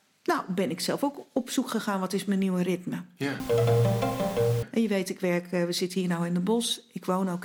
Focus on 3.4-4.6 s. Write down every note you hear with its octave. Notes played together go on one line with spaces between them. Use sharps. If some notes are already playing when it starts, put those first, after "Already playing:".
Already playing: C4
A#2
E5
A#2 F5
G3
C4 F5
G3
A#2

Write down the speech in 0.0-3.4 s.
nou ben ik zelf ook op zoek gegaan, wat is mijn nieuwe ritme? Yeah.